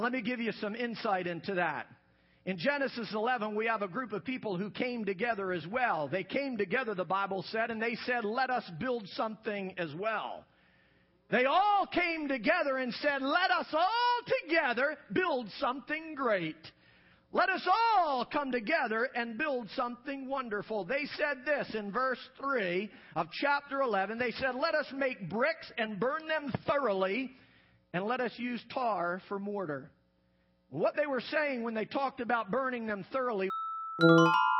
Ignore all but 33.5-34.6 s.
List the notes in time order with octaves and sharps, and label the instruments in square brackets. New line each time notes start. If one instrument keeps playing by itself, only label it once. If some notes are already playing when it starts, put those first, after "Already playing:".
Already playing: [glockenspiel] E6
[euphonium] E3 [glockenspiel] F6
[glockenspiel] D6
C6
A5
B5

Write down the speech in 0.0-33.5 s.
let me give you some insight into that. In Genesis 11, we have a group of people who came together as well. They came together, the Bible said, and they said, let us build something as well. They all came together and said, let us all together build something great. Let us all come together and build something wonderful. They said this in verse 3 of chapter 11. They said, let us make bricks and burn them thoroughly and let us use tar for mortar. What they were saying when they talked about burning them thoroughly